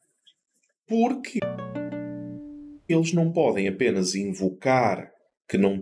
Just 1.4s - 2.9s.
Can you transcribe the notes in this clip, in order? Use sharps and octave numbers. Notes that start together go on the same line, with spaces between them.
B2 F#3 A3 D5
C#5
D4
D4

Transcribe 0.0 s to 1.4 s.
porque